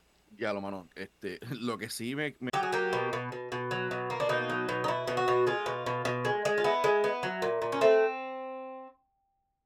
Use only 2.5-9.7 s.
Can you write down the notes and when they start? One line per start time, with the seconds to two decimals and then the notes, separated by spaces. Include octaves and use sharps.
2.53 F#3 G4
2.63 G#4
2.73 A#3 G4
2.93 B2
3.13 B2
3.32 B2
3.52 B2
3.71 F#3
3.91 B2
4.10 A#3
4.20 D4
4.29 B2 D#4
4.50 F#3
4.69 B2
4.84 D#4
4.88 B2 E4
5.07 B2
5.17 F#4
5.28 B2
5.47 G#3 F4
5.66 B2
5.86 B2
6.05 B2
6.25 G#3
6.45 G#3
6.58 F4
6.64 B3 E4
6.84 G#3
7.04 B3
7.23 F#3
7.42 A#2
7.62 A#2
7.72 C#4
7.81 A3 C4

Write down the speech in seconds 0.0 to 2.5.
Ya, lo mano, este, lo que sí me,